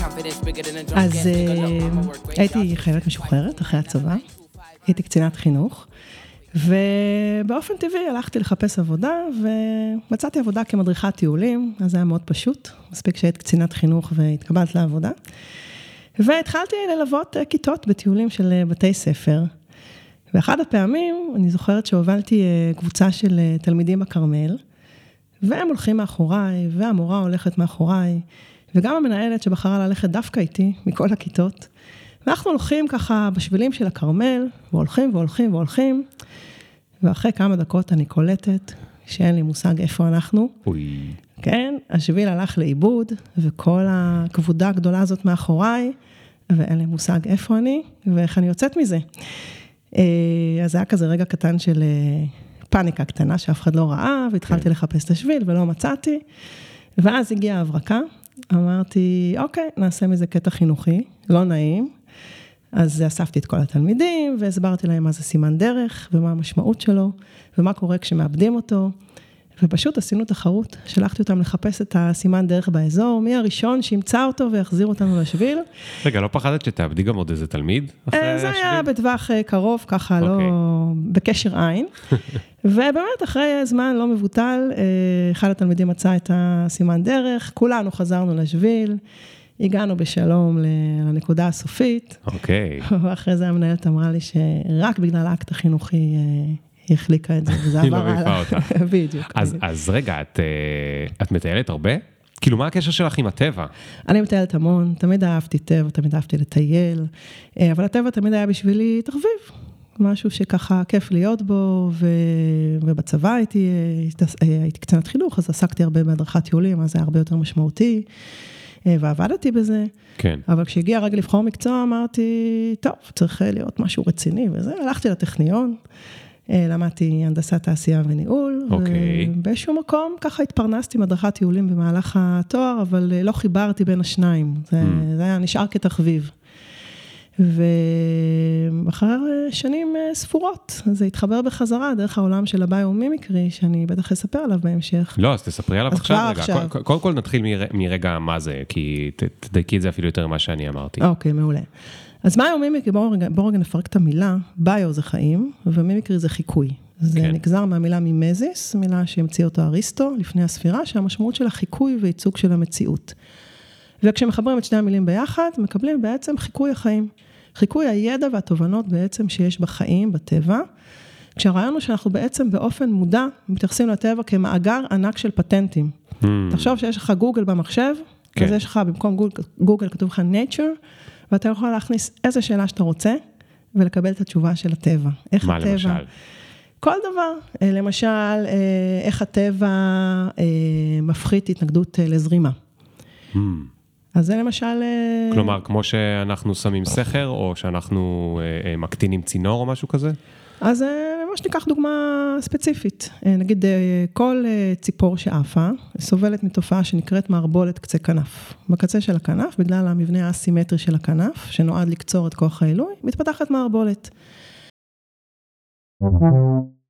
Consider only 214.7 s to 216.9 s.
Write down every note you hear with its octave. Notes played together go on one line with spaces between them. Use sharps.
G2
F2
E3
C3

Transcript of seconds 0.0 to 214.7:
Confidence bigger than a drum. אז הייתי חיילת משוחררת אחרי הצבא, הייתי קצינת חינוך. ובאופן טבעי הלכתי לחפש עבודה ומצאתי עבודה כמדריכת טיולים, אז זה היה מאוד פשוט, מספיק שהיית קצינת חינוך והתקבלת לעבודה. והתחלתי ללוות כיתות בטיולים של בתי ספר. ואחד הפעמים, אני זוכרת שהובלתי אה, קבוצה של אה, תלמידים בכרמל, והם הולכים מאחוריי, והמורה הולכת מאחוריי, וגם המנהלת שבחרה ללכת דווקא איתי, מכל הכיתות. ואנחנו הולכים ככה בשבילים של הכרמל, והולכים והולכים והולכים, ואחרי כמה דקות אני קולטת שאין לי מושג איפה אנחנו. אוי. כן, השביל הלך לאיבוד, וכל הכבודה הגדולה הזאת מאחוריי, ואין לי מושג איפה אני, ואיך אני יוצאת מזה. אה, אז זה היה כזה רגע קטן של אה, פאניקה קטנה שאף אחד לא ראה, והתחלתי כן. לחפש את השביל ולא מצאתי. ואז הגיעה ההברקה, אמרתי, אוקיי, נעשה מזה קטע חינוכי, לא נעים. אז אספתי את כל התלמידים והסברתי להם מה זה סימן דרך ומה המשמעות שלו ומה קורה כשמאבדים אותו. ופשוט עשינו תחרות, שלחתי אותם לחפש את הסימן דרך באזור, מי הראשון שימצא אותו ויחזיר אותנו לשביל. רגע, לא פחדת שתאבדי גם עוד איזה תלמיד אה, זה היה בטווח אה, קרוב, ככה לא, אוקיי. בקשר עין. ובאמת, אחרי זמן לא מבוטל, אה, אחד התלמידים מצא את הסימן דרך, כולנו חזרנו לשביל. הגענו בשלום לנקודה הסופית. אוקיי. ואחרי זה המנהלת אמרה לי שרק בגלל האקט החינוכי היא החליקה את זה, וזה עבר הלאה. היא לא מעיפה אותה. בדיוק. אז, רגע, את, אה, את מטיילת הרבה? כאילו, מה הקשר שלך עם הטבע? אני מטיילת המון, תמיד אהבתי טבע, תמיד אהבתי לטייל, אה, אבל הטבע תמיד היה בשבילי תחביב. משהו שככה כיף להיות בו, ו... ובצבא הייתי, אה, הייתי קצנת חינוך, אז עסקתי הרבה בהדרכת טיולים, אז זה היה הרבה יותר משמעותי, ועבדתי בזה. כן. אבל כשהגיע הרגע לבחור מקצוע, אמרתי, טוב, צריך להיות משהו רציני וזה, הלכתי לטכניון. אה, למדתי הנדסת תעשייה וניהול. אוקיי. ובאיזשהו מקום ככה התפרנסתי מהדרכת טיולים במהלך התואר, אבל אה, לא חיברתי בין השניים. זה, mm. זה היה נשאר כתחביב. ואחרי שנים אה, ספורות, זה התחבר בחזרה דרך העולם של הביומימיקרי, שאני בטח אספר עליו בהמשך. לא, אז תספרי עליו עכשיו רגע. עכשיו. קודם כל נתחיל מרגע מה זה, כי תדייקי את זה אפילו יותר ממה שאני אמרתי. אוקיי, מעולה. אז ביומימיקרי, בואו רגע, בוא רגע נפרק את המילה, ביו זה חיים, ומימיקרי זה חיקוי. זה כן. נגזר מהמילה מימזיס, מילה שהמציא אותו אריסטו לפני הספירה, שהמשמעות של החיקוי וייצוג של המציאות. וכשמחברים את שני המילים ביחד, מקבלים בעצם חיקוי החיים. חיקוי הידע והתובנות בעצם שיש בחיים, בטבע, כשהרעיון הוא שאנחנו בעצם באופן מודע מתייחסים לטבע כמאגר ענק של פטנטים. Mm. תחשוב שיש לך גוגל במחשב, כן. אז יש לך במקום גוגל, גוגל כתוב לך nature, ואתה יכול להכניס איזה שאלה שאתה רוצה, ולקבל את התשובה של הטבע. איך מה הטבע... למשל? כל דבר. אה, למשל, אה, איך הטבע מפחית התנגדות לזרימה. Hmm. אז זה למשל... כלומר, כמו שאנחנו שמים סכר, או שאנחנו מקטינים צינור או משהו כזה? אז ממש ניקח דוגמה ספציפית. נגיד, כל ציפור שעפה סובלת מתופעה שנקראת מערבולת קצה כנף. בקצה של הכנף, בגלל המבנה האסימטרי של הכנף, שנועד לקצור את כוח העילוי, מתפתחת מערבולת.